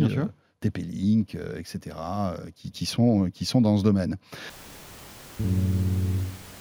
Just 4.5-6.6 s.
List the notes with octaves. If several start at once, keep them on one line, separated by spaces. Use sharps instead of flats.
F#2 A2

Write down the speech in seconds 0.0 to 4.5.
Bien sûr. TP-Link, euh, etc., euh, qui, qui sont, qui sont dans ce domaine.